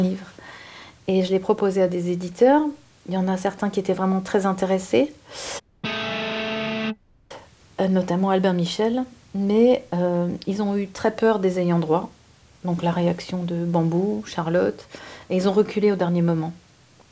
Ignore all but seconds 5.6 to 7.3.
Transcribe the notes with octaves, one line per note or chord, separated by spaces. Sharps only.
A3 G#4